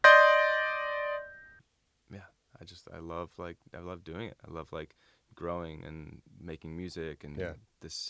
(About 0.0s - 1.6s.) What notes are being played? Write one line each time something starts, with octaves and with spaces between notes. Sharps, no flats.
D5 D#5 C6 G6 A#6